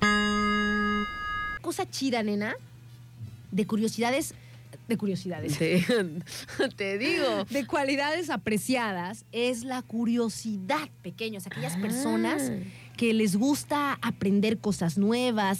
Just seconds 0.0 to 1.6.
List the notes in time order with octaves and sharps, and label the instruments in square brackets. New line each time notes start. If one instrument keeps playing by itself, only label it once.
[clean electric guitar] G#3 [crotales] D#6 G#6 C7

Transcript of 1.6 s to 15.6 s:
cosa chida, nena, de curiosidades, de curiosidades, Te, te digo. de cualidades apreciadas, es la curiosidad, pequeños, aquellas Ah. personas que les gusta aprender cosas nuevas,